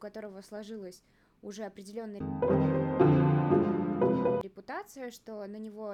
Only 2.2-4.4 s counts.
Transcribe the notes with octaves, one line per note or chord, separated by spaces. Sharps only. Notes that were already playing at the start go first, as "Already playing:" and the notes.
Already playing: F2 D#3 G#3
B4
F2 D#3 G3 C5
C5
F2 D3 F3
G2 F3 G#3
C3 F3 G#3 B4
B4